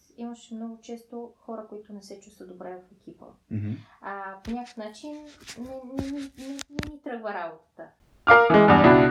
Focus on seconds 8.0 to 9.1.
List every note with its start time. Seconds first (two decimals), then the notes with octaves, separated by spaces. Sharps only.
8.27 A#4 F5 D6 F6
8.50 E3 G#3
8.68 E2 G2
8.84 C#2 B2 D4 E4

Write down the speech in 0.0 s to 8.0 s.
имаше много често хора, които не се чувстват добре в екипа. Мгм. А, по някакъв начин не, не, не, не, не ни тръгва работата.